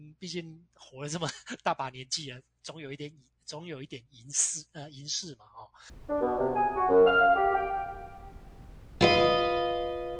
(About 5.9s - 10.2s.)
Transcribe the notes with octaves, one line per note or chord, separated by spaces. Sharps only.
D4
B2
C3
G#5
F#4
F#2
F6
F5
G4
G5
F4 B4 D#5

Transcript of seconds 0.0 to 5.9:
毕竟活了这么大把年纪了，总有一点总有一点银饰呃银饰嘛哦。